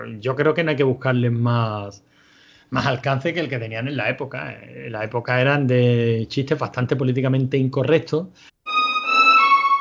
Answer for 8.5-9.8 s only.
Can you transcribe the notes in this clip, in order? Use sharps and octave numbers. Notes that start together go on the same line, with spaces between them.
D#6
E6
C#6